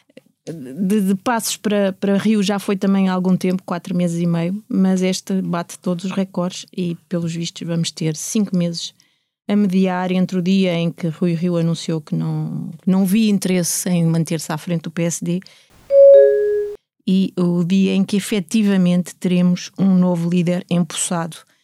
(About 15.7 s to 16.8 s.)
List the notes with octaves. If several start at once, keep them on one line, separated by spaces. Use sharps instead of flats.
C#5
G#4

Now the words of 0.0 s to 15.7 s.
de, de Passos para, para Rio já foi também há algum tempo, quatro meses e meio, mas este bate todos os recordes e, pelos vistos, vamos ter cinco meses a mediar entre o dia em que Rui Rio anunciou que não, que não via interesse em manter-se à frente do PSD